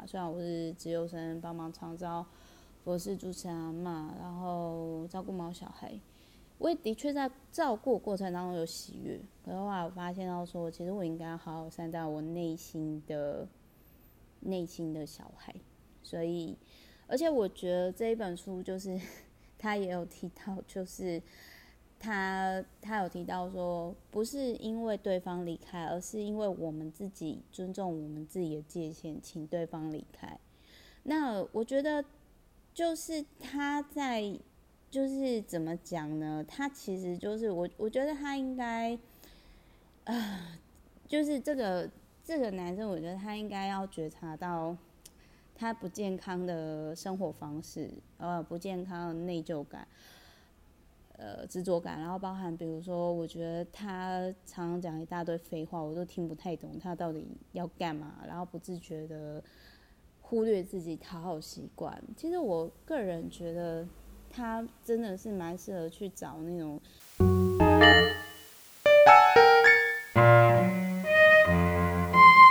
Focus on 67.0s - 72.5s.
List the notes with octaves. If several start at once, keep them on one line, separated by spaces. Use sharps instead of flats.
F#2 F#4
F2 D#4 G#4 A5
A4 F5 D6 A6 A#6 F#7
D5
F#5 G#5 A5 E6 C#7
A#4 G5
G#6 A6 C#7
A#2
F#3
D#5
F2
C6